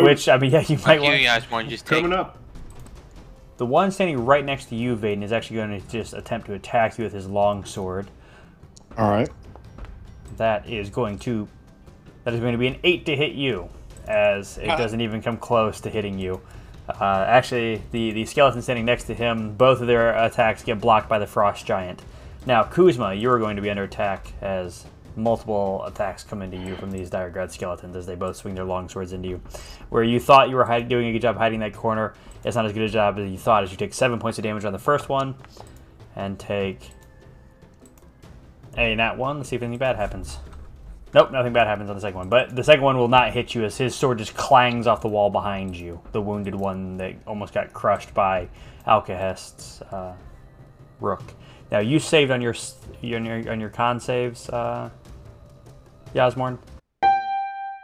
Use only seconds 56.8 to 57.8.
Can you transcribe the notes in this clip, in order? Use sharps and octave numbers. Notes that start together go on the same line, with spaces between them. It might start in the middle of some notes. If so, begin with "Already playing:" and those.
G5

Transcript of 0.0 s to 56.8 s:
Which I mean, yeah, you might Fuck you want. guys want to just take coming up? The one standing right next to you, Vaden, is actually going to just attempt to attack you with his long sword. All right. That is going to. That is going to be an eight to hit you, as it doesn't even come close to hitting you. Uh, actually, the the skeleton standing next to him, both of their attacks get blocked by the frost giant. Now, Kuzma, you are going to be under attack as multiple attacks come into you from these dire guard skeletons as they both swing their long swords into you. Where you thought you were hide- doing a good job hiding that corner, it's not as good a job as you thought. As you take seven points of damage on the first one, and take a nat one. Let's see if anything bad happens. Nope, nothing bad happens on the second one. But the second one will not hit you as his sword just clangs off the wall behind you. The wounded one that almost got crushed by Alcahest's uh, rook. Now you saved on your on your on your con saves, uh, Yasmorn.